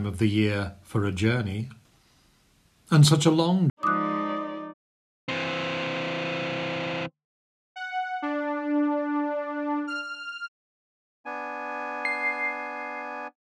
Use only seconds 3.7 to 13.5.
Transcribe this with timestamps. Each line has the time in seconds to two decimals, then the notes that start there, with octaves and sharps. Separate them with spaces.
3.83 F3 G#3 D#4 D5 D6 D#6 F#6
5.28 E3 C4
7.76 F#5
8.22 D4
9.87 F6
11.25 B3 D4 G#5
12.05 C7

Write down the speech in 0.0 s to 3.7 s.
of the year for a journey, and such a long